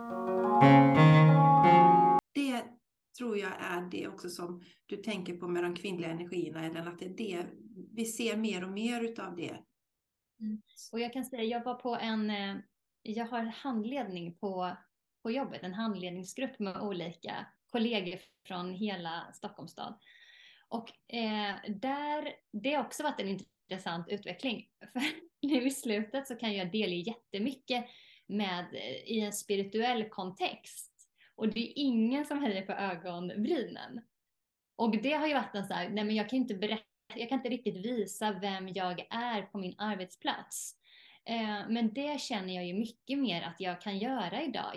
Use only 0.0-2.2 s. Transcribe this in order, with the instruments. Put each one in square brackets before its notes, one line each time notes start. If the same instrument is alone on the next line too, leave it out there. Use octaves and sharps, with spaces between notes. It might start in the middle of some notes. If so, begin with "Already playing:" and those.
Already playing: [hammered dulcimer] A#3
F#3
F#3
A#3
G#3
A#3
[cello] C#3 [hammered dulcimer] C4
[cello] D#3
[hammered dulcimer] C#4
G#4
[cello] F3 [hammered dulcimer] F#4
[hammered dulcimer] D#4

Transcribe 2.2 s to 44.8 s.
Det tror jag är det också som du tänker på med de kvinnliga energierna, eller att det är det, vi ser mer och mer utav det Mm. Och jag kan säga, jag var på en, eh, jag har handledning på, på jobbet, en handledningsgrupp med olika kollegor från hela Stockholms stad. Och eh, där, det har också varit en intressant utveckling. För nu i slutet så kan jag dela jättemycket med, i en spirituell kontext. Och det är ingen som höjer på ögonbrynen. Och det har ju varit en så här, nej men jag kan inte berätta jag kan inte riktigt visa vem jag är på min arbetsplats. Eh, men det känner jag ju mycket mer att jag kan göra idag.